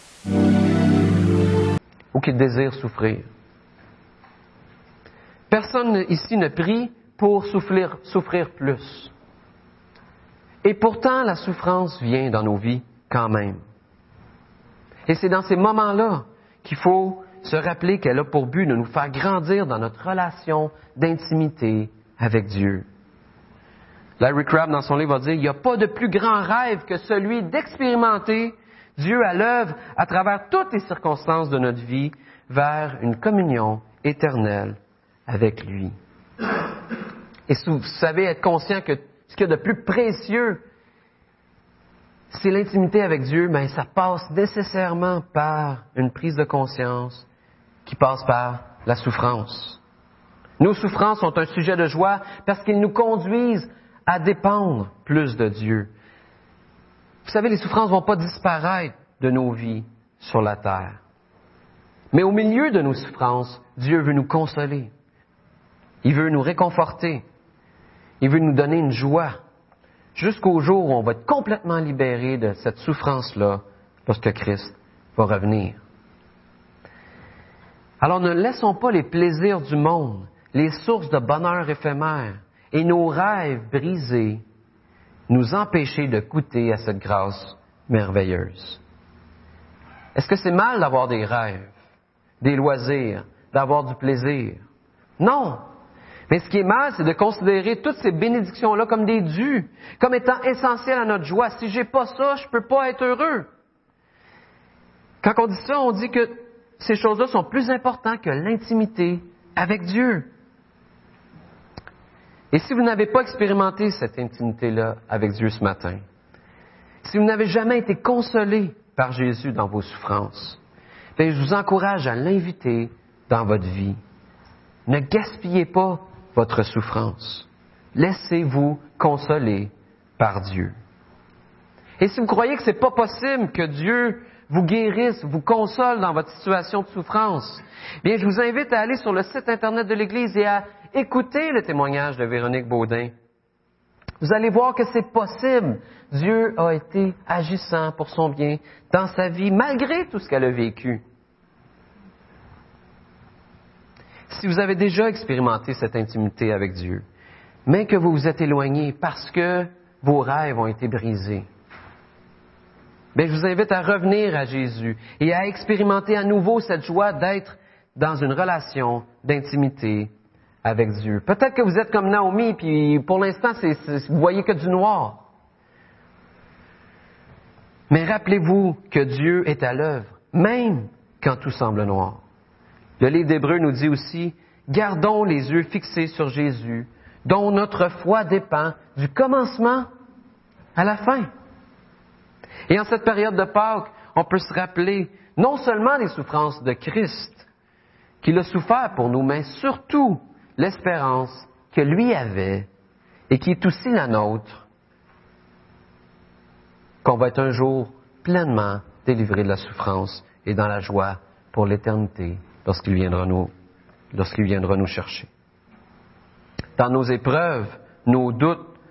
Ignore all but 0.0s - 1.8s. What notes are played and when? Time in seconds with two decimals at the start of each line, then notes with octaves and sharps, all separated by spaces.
0.23 G2 E3 G3 A#3 D4 F#5
0.58 E5
0.91 G2 D3 F3
1.26 A4